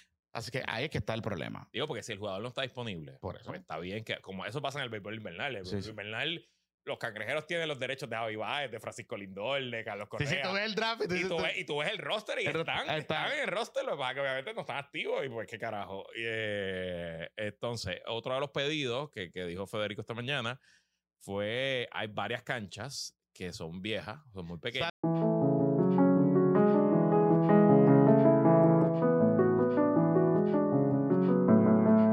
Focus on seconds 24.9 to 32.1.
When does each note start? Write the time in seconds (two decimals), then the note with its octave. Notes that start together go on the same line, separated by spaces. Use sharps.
25.03 E3
25.22 A3
25.41 C#3
25.59 C#3
25.78 F#3
25.98 C#4
26.16 D3
26.35 F#4
26.55 G#3
26.74 D4
26.92 E3
27.12 G#4
27.30 E3
27.49 G#3
27.69 C#3
27.87 C#3
28.07 A3
28.25 E4
28.45 E3
28.64 E3
28.82 E3
29.02 B3
29.20 A2
29.39 F#4
29.58 B3
29.77 D4
29.96 E3
30.15 F#4
30.34 G#3
30.53 D4
30.72 C#3
30.91 C#3
31.10 F#3
31.28 B3
31.48 A2
31.66 A2
31.86 A3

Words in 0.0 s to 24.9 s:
Así que ahí es que está el problema. Digo, porque si el jugador no está disponible, Por eso. pues está bien que, como eso pasa en el béisbol invernal, el béisbol sí. invernal, los cangrejeros tienen los derechos de Javi Baez, de Francisco Lindor, de Carlos Correa. sí, tú ves el draft y tú ves, y tú ves el roster y El están, está. están en el roster, lo que pasa es que obviamente no están activos y pues qué carajo. Y, eh, entonces, otro de los pedidos que, que dijo Federico esta mañana fue, hay varias canchas que son viejas, son muy pequeñas.